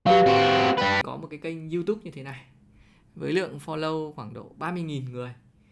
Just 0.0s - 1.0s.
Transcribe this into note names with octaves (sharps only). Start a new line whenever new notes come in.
F#3 G4 B4 F5
C4 F#4
G3 B4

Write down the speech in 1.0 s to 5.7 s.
có một cái kênh youtube như thế này, với lượng follow khoảng độ 30.000 người,